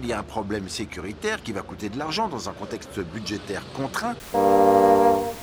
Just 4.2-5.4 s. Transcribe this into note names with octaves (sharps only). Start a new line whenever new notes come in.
G2 A#3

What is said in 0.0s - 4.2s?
y a un problème sécuritaire qui va coûter de l'argent dans un contexte budgétaire contraint